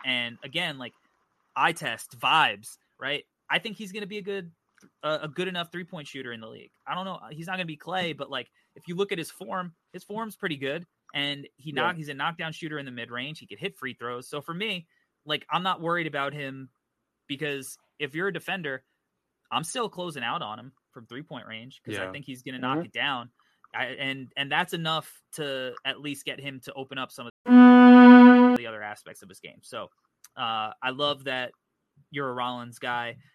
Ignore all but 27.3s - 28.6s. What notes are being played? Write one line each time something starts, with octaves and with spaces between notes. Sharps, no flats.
B3